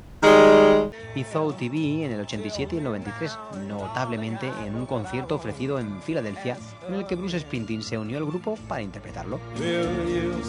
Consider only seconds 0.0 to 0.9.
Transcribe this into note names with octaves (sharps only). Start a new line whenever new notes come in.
D#3 G3 G#3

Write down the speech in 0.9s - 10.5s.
y Thou TV en el 87 y el 93, notablemente en un concierto ofrecido en Filadelfia en el que Bruce Springsteen se unió al grupo para interpretarlo.